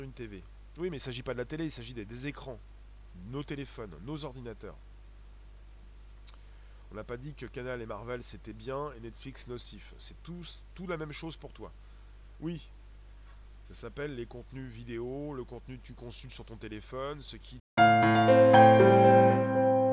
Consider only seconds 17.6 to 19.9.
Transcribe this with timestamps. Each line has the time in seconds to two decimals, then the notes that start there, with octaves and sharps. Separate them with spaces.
17.77 A2 F5
18.02 A2
18.15 F5
18.28 C4
18.53 A2 G5
18.80 G3
19.04 C4
19.30 C4
19.55 C4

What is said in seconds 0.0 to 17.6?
une TV. Oui, mais il ne s'agit pas de la télé, il s'agit des, écrans, nos téléphones, nos ordinateurs. On n'a pas dit que Canal et Marvel c'était bien et Netflix nocif. C'est tous tout la même chose pour toi. Oui, ça s'appelle les contenus vidéo, le contenu que tu consultes sur ton téléphone, ce qui